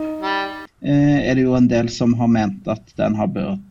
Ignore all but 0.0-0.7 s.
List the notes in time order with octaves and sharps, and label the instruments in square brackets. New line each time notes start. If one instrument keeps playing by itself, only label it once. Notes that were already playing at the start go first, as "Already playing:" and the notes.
Already playing: [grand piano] D#4
[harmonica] G3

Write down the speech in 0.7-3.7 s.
er det jo en del som har ment at den har bør,